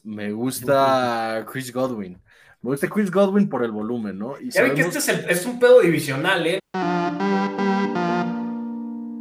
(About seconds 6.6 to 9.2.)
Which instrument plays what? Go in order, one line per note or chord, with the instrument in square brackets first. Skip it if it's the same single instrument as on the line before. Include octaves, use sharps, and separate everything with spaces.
[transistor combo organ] F#3
[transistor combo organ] F3 [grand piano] D4
[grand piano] D4
[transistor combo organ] G3
[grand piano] B4
[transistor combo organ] G3 [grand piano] A#3
[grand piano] D4
[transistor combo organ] F3
[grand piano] A#3